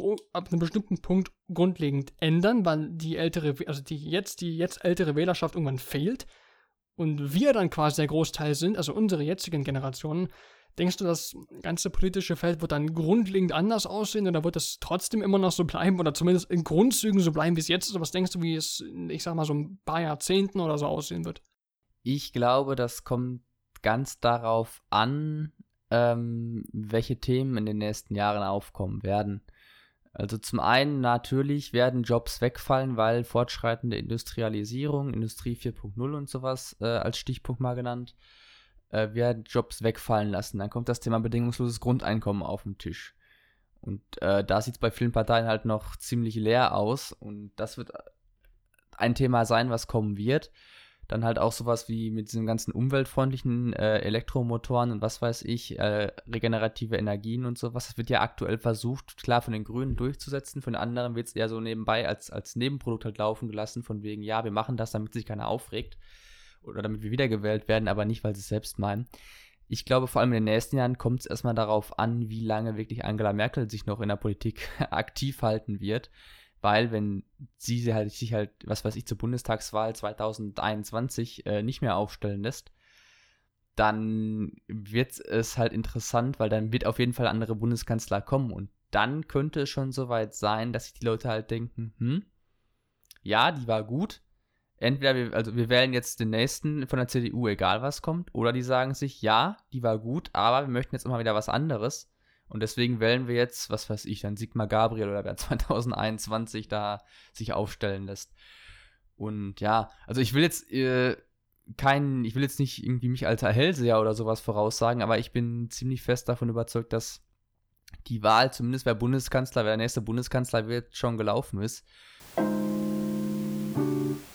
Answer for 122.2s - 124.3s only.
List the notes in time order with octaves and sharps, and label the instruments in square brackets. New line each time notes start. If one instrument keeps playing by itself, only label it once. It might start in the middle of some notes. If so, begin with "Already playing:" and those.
[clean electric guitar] D2 G#3 D#4 F4 C5 E5
A2 C#3 D4 F#4 G4